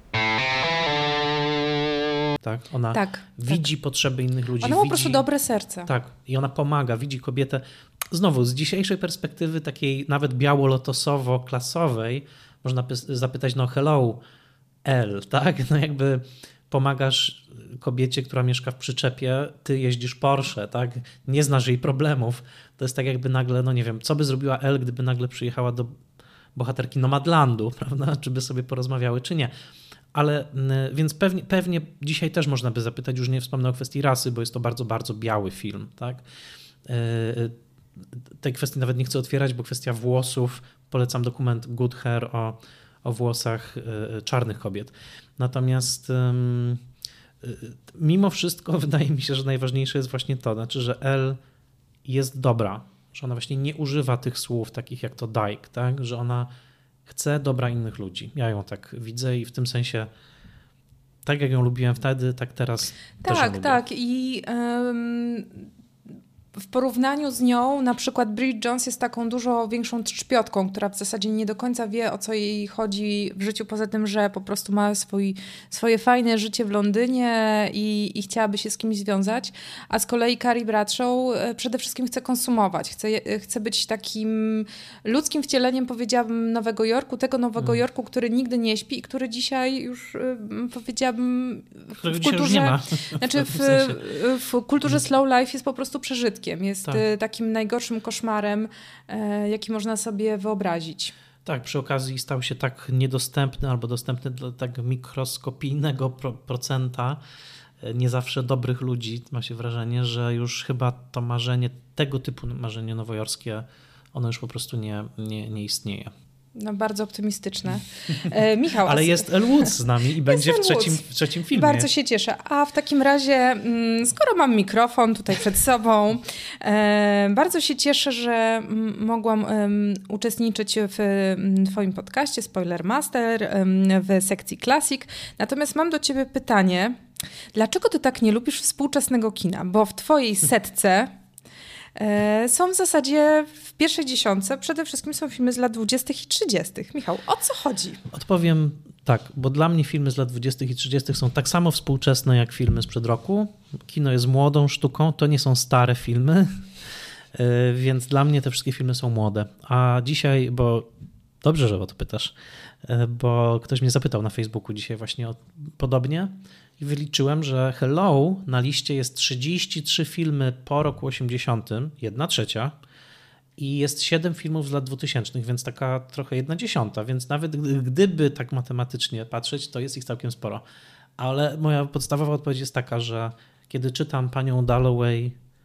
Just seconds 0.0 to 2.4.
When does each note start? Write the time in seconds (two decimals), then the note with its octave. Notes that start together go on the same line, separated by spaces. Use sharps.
0.14 A2
0.38 C3
0.63 E3
0.86 D3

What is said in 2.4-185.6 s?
Tak? Ona tak, widzi tak. potrzeby innych ludzi. Ona ma po prostu dobre serce. Tak, i ona pomaga, widzi kobietę. Znowu, z dzisiejszej perspektywy, takiej nawet biało-lotosowo-klasowej, można zapytać, no hello, L, tak? No jakby pomagasz kobiecie, która mieszka w przyczepie, ty jeździsz Porsche, tak? Nie znasz jej problemów. To jest tak jakby nagle, no nie wiem, co by zrobiła El, gdyby nagle przyjechała do bohaterki Nomadlandu, prawda? Czy by sobie porozmawiały, czy nie. Ale więc pewnie, pewnie dzisiaj też można by zapytać, już nie wspomnę o kwestii rasy, bo jest to bardzo, bardzo biały film, tak? E, e, tej kwestii nawet nie chcę otwierać, bo kwestia włosów, polecam dokument Good Hair o, o włosach e, czarnych kobiet. Natomiast mimo wszystko wydaje mi się, że najważniejsze jest właśnie to, znaczy, że L jest dobra, że ona właśnie nie używa tych słów takich jak to Dyke, tak? że ona chce dobra innych ludzi. Ja ją tak widzę i w tym sensie tak jak ją lubiłem wtedy, tak teraz tak, też ją Tak, tak. I w porównaniu z nią, na przykład Bridget Jones jest taką dużo większą trzpiotką, która w zasadzie nie do końca wie, o co jej chodzi w życiu, poza tym, że po prostu ma swój, swoje fajne życie w Londynie i, i chciałaby się z kimś związać. A z kolei Carrie Bradshaw e, przede wszystkim chce konsumować, chce, chce być takim ludzkim wcieleniem, powiedziałabym, Nowego Jorku, tego Nowego hmm. Jorku, który nigdy nie śpi i który dzisiaj już, e, powiedziałabym, w kulturze, znaczy w, w kulturze slow life jest po prostu jest tak. Y, takim najgorszym koszmarem, e, jaki można sobie wyobrazić. Tak, przy okazji stał się tak niedostępny albo dostępny dla tak mikroskopijnego pro procenta e, nie zawsze dobrych ludzi, ma się wrażenie, że już chyba to marzenie, tego typu marzenie nowojorskie, ono już po prostu nie, nie, nie istnieje. No, bardzo optymistyczne. E, Michał. Ale jest Elwood z nami i będzie w trzecim, w trzecim filmie. Bardzo się cieszę. A w takim razie, mm, skoro mam mikrofon tutaj przed sobą, e, bardzo się cieszę, że mogłam uczestniczyć w Twoim podcaście Spoiler Master w sekcji Classic. Natomiast mam do Ciebie pytanie. Dlaczego Ty tak nie lubisz współczesnego kina? Bo w Twojej setce E, są w zasadzie w pierwszej dziesiątce przede wszystkim są filmy z lat 20. i 30. Michał, o co chodzi? Odpowiem tak, bo dla mnie filmy z lat 20. i 30. są tak samo współczesne jak filmy sprzed roku. Kino jest młodą sztuką, to nie są stare filmy, e, więc dla mnie te wszystkie filmy są młode. A dzisiaj, bo dobrze, że o to pytasz, e, bo ktoś mnie zapytał na Facebooku dzisiaj właśnie o, podobnie i wyliczyłem, że Hello na liście jest 33 filmy po roku 80, jedna trzecia i jest 7 filmów z lat 2000, więc taka trochę jedna dziesiąta, więc nawet gdyby tak matematycznie patrzeć, to jest ich całkiem sporo. Ale moja podstawowa odpowiedź jest taka, że kiedy czytam panią Dalloway